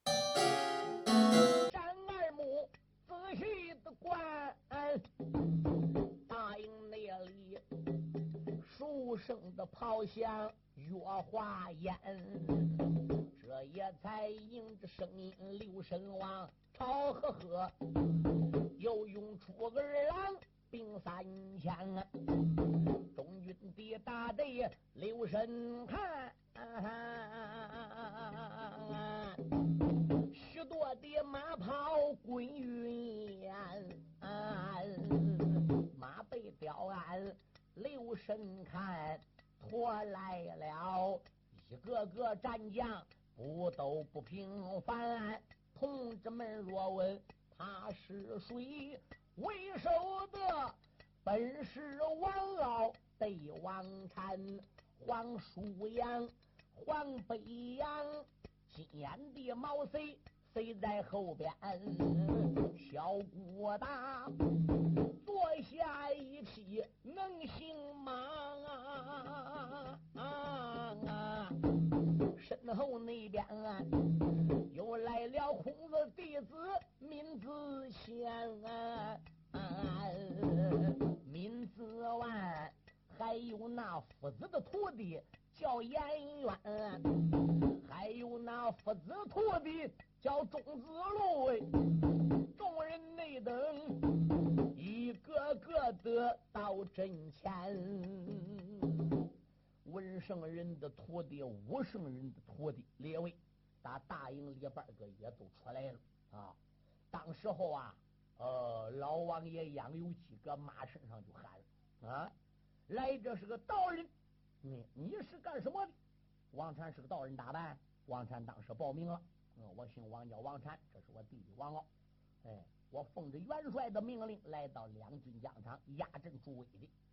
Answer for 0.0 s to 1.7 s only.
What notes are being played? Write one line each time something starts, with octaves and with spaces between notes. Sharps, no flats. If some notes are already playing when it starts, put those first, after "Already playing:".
D5 G5
C#4 F4 G4 G#4 F#5 G5
A3 B3 C#4 F#4
C4 E4 F4 B4 C5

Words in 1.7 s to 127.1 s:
好像月华烟，这也才迎着声音刘神王朝呵呵，又用出二郎兵三千，中军的大队刘神看，啊许多的马炮滚云烟，啊马背吊鞍。留神看，拖来了一个个战将，不都不平凡。同志们若问他是谁，为首的本是王敖、对王禅、黄舒阳、黄北阳，金眼的毛贼谁在后边？小郭大。坐下一匹能行马身后那边啊，又来了孔子弟子闵子骞啊，闵子万，还有那夫子的徒弟叫颜渊，还有那夫子徒弟叫钟子路，众人内等一个个的到阵前。文圣人的徒弟，武圣人的徒弟，列位打大营里边个也都出来了啊！当时候啊，呃，老王爷杨有基搁马身上就喊了啊：“来，这是个道人，你你是干什么的？”王禅是个道人打扮，王禅当时报名了：“嗯，我姓王，叫王禅，这是我弟弟王傲。哎，我奉着元帅的命令来到两军疆场压阵助威的。”